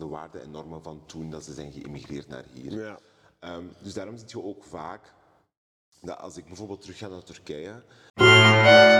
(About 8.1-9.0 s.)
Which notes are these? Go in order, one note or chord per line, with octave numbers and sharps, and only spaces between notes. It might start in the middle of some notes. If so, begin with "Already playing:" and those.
A2 F#4 C6 F6
D5 F#5